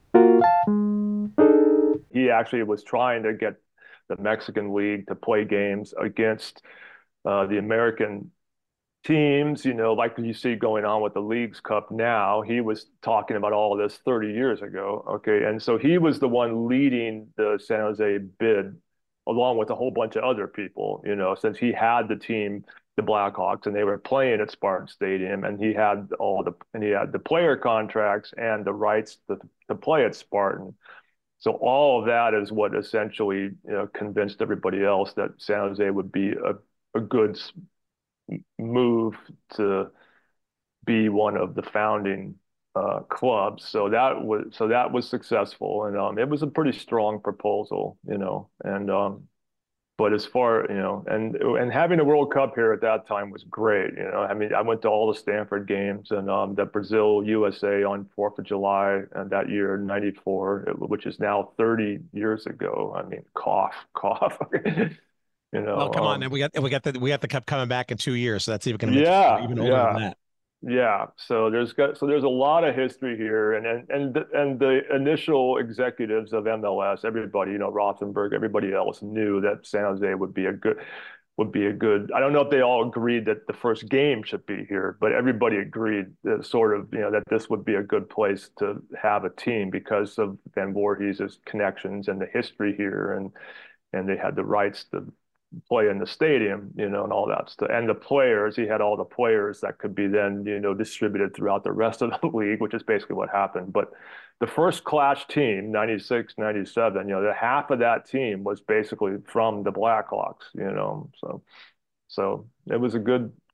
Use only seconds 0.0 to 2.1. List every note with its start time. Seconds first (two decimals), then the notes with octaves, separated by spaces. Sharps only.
0.14 A#3 F4 F#4 A#4
0.41 F5 A5
0.67 G#3
1.38 D4 D#4 G#4 A4